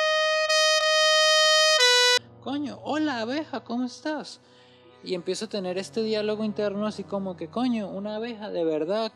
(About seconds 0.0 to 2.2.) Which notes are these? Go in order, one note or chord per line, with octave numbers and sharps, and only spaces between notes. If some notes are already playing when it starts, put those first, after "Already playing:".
Already playing: D#5
D#5
D#5
B4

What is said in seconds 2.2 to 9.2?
coño, hola abeja, ¿cómo estás? Y empiezo a tener este diálogo interno así como que, coño, una abeja, de verdad,